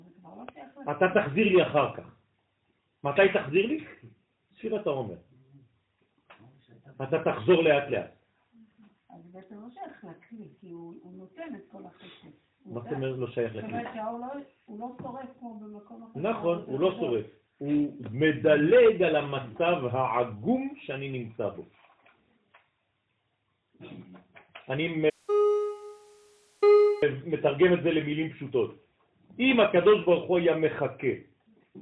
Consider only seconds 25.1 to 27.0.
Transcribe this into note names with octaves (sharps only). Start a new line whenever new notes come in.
G#4
G#4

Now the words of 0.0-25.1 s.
אתה תחזיר לי אחר כך. מתי תחזיר לי? ספירת העומר. אתה תחזור לאט לאט. אז בעצם לא שייך לכלי, כי הוא נותן את כל החסד. הוא מה זאת. אומרת לא שייך זאת לכלי? אומרת שהאור לא- לא שורף כמו במקום אחר. נכון, הוא לא שורף. הוא מדלג על המצב העגום שאני נמצא בו. אני